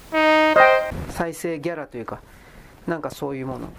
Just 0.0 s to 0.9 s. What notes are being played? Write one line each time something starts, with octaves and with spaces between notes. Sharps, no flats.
D#4
C5 D#5 G5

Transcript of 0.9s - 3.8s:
再生ギャラというか、なんかそういうもの。